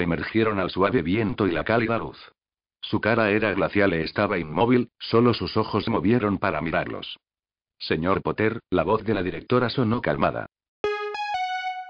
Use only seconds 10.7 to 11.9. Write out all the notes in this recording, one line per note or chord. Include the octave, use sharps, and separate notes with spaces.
G#4
G#5
F#5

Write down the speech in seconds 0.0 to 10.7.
emergieron al suave viento y la cálida luz. Su cara era glacial e estaba inmóvil, solo sus ojos movieron para mirarlos. Señor Potter, la voz de la directora sonó calmada.